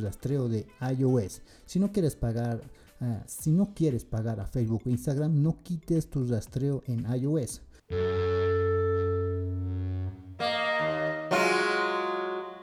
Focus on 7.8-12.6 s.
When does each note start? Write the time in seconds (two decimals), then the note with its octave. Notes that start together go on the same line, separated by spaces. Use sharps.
7.91 F#2 A4
10.40 A#3 D#5
10.80 D#2
11.31 F#3 G#3 F4